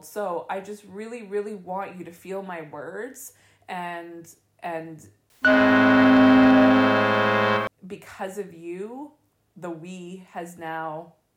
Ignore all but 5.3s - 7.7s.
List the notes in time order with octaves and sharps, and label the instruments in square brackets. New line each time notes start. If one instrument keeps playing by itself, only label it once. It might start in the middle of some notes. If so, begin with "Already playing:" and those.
[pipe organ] A2 G#3 C5 [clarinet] C4 [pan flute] D#5 [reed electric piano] F#6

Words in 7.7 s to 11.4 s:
because of you the we has now